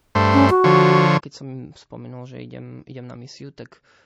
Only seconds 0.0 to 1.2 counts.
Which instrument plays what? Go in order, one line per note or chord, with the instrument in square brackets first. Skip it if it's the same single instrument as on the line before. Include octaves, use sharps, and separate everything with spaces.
[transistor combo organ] G2 A3 C5
[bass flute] C#4
F#4
[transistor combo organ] D3 F3 C#5